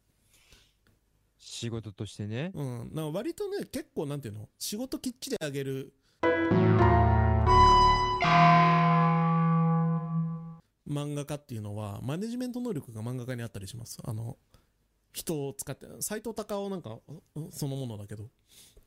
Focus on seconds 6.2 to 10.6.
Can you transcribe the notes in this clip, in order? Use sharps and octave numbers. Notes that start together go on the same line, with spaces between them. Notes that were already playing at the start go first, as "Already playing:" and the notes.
E4 B4
A2 E3 F#3
D#2 F4 A#5
D1 F#4 B5
E3 F5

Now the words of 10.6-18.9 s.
漫画家っていうのはマネジメント能力が漫画家にあったりしますあの人を使って斎藤隆夫なんかうんそのものだけど